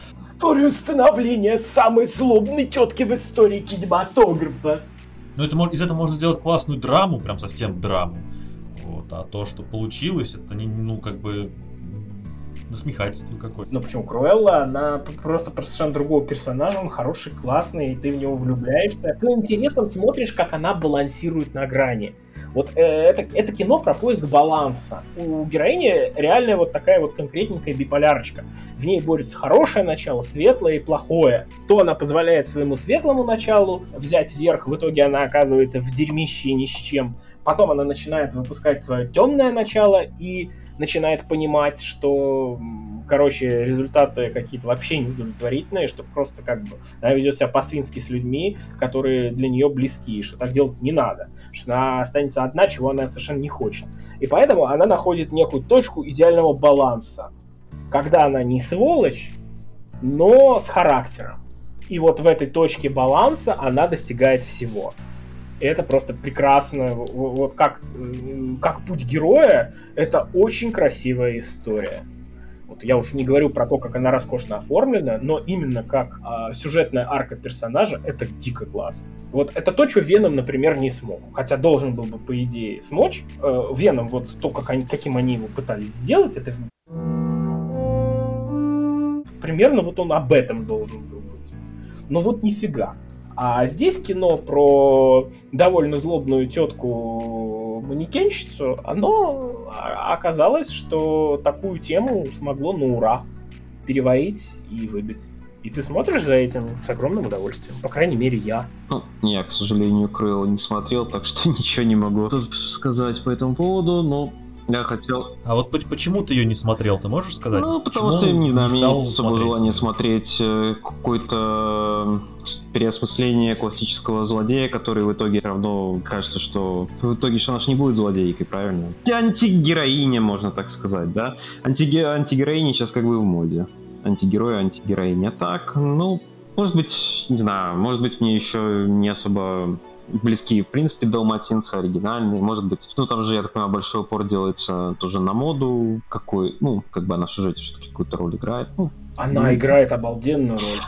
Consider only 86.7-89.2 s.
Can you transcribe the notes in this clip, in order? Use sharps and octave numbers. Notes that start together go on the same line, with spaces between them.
D#2 E3
A#1 C4
D4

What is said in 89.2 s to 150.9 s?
примерно вот он об этом должен был быть. Но вот нифига. А здесь кино про довольно злобную тетку манекенщицу, оно оказалось, что такую тему смогло на ура переварить и выдать. И ты смотришь за этим с огромным удовольствием. По крайней мере, я. Ну, я, к сожалению, Крыло не смотрел, так что ничего не могу сказать по этому поводу, но я хотел... А вот почему ты ее не смотрел, ты можешь сказать? Ну, потому почему что, не знаю, не мне особо желание смотреть э, какое-то переосмысление классического злодея, который в итоге равно кажется, что в итоге что наш не будет злодейкой, правильно? Антигероиня, можно так сказать, да? Антиге... Антигероиня сейчас как бы в моде. Антигерой, антигероиня. Так, ну, может быть, не знаю, может быть, мне еще не особо близкие, в принципе, далматинцы, оригинальные. Может быть, ну, там же, я так понимаю, большой упор делается тоже на моду, какой, ну, как бы она в сюжете все-таки какую-то роль играет. Ну, она ну, играет обалденную роль.